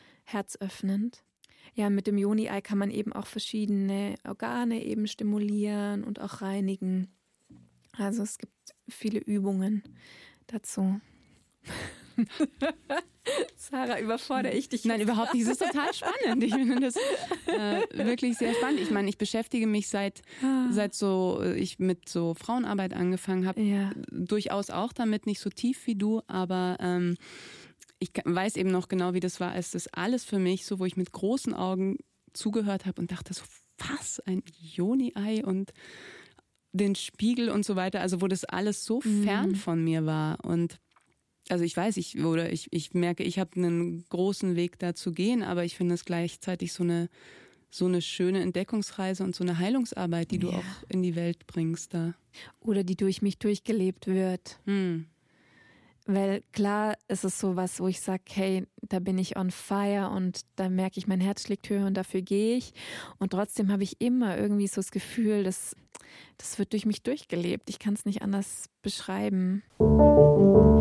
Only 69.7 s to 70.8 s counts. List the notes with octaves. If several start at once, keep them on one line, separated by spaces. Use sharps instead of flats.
D2
D4
D3
G3
D2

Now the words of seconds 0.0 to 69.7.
herzöffnend. Ja, mit dem Joni-Ei kann man eben auch verschiedene Organe eben stimulieren und auch reinigen. Also es gibt viele Übungen dazu. Sarah, überfordere ich dich? Nein, überhaupt nicht. Es ist total spannend. Ich finde das äh, wirklich sehr spannend. Ich meine, ich beschäftige mich seit, ah. seit so, ich mit so Frauenarbeit angefangen habe, ja. durchaus auch damit, nicht so tief wie du, aber ähm, ich weiß eben noch genau, wie das war, als das alles für mich, so wo ich mit großen Augen zugehört habe und dachte so, was, ein Joni-Ei und den Spiegel und so weiter, also wo das alles so fern mhm. von mir war und also ich weiß, ich oder ich, ich merke, ich habe einen großen Weg da zu gehen, aber ich finde es gleichzeitig so eine so eine schöne Entdeckungsreise und so eine Heilungsarbeit, die du ja. auch in die Welt bringst da. Oder die durch mich durchgelebt wird. Hm. Weil klar ist es so was, wo ich sage, hey, da bin ich on fire und da merke ich, mein Herz schlägt höher und dafür gehe ich. Und trotzdem habe ich immer irgendwie so das Gefühl, dass das wird durch mich durchgelebt. Ich kann es nicht anders beschreiben.